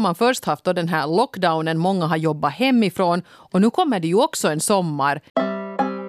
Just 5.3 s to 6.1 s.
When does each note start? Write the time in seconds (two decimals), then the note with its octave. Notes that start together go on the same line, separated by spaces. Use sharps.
5.36 G3 C4 E5
5.79 G3 C4 G#5